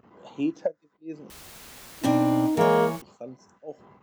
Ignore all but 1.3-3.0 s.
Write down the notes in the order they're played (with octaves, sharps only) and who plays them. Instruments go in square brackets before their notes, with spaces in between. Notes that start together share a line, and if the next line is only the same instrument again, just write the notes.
[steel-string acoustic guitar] B2 C4 D4 [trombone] D#4
[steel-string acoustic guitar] E3 C#5 [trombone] G#3 [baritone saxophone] A#3